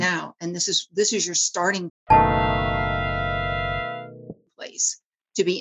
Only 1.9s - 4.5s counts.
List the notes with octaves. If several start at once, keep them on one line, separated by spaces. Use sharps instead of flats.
F#1 B2 D#3 A3 B4 E5 F5 A5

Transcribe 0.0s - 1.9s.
now. And this is, this is your starting